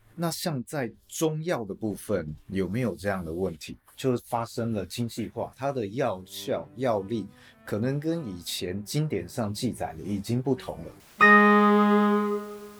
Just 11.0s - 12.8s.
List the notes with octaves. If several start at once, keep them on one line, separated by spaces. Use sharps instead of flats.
G#3 G#4 D#6 A#6